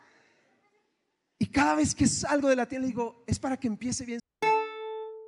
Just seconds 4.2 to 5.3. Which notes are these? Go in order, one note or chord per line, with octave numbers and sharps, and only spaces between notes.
A4